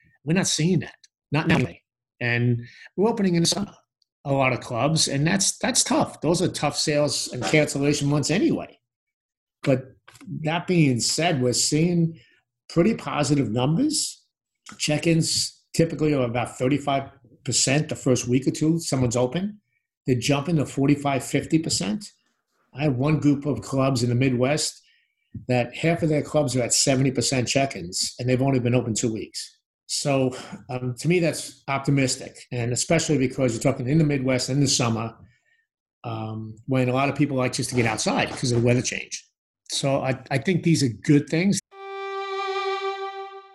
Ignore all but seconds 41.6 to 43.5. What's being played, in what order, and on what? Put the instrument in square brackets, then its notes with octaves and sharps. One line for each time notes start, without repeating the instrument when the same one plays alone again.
[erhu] G4